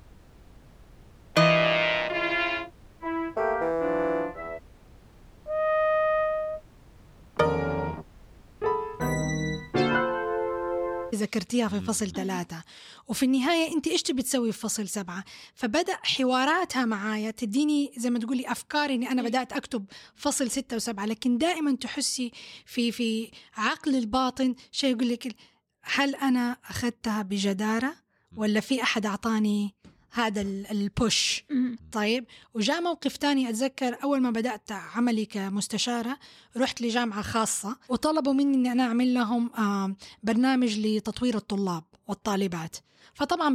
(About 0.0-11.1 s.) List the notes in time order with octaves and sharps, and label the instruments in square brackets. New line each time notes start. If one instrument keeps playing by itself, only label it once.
[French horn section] G2 A#2 [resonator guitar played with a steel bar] E3 D#5
[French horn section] C#3 E4 F4
[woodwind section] E4
[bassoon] A3 [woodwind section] A#3 G4 G5
[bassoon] E3
[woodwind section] F3 F#3 D4
E2 E5
[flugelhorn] D#5
[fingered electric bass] E2 D#3 F3 [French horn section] D3 C#4 [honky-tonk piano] A#4 [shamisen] D5 D#5
[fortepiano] G#4 A4 B5
[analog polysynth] C2 D#3 B6 [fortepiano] B3
[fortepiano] A#2 D3 F#4 [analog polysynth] F4 A4 C5
[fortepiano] B5 F#6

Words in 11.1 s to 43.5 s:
ذكرتيها في فصل ثلاثة. وفي النهاية أنت إيش تبي تسوي في فصل سبعة؟ فبدأ حواراتها معايا تديني زي ما تقولي أفكار إني أنا بدأت أكتب فصل ستة وسبعة. لكن دائما تحسي في في عقل الباطن شيء يقول لك هل أنا أخذتها بجدارة ولا في أحد أعطاني هذا ال- ال push طيب وجاء موقف تاني أتذكر أول ما بدأت عملي كمستشارة رحت لجامعة خاصة وطلبوا مني أني أنا أعمل لهم برنامج لتطوير الطلاب. والطالبات. فطبعا